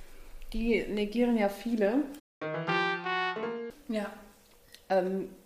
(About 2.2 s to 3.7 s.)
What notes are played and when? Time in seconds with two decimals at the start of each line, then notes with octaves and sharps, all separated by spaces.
2.41 D#3
2.54 E3
2.68 F3 G4
3.04 F#4
3.36 A3
3.43 A#3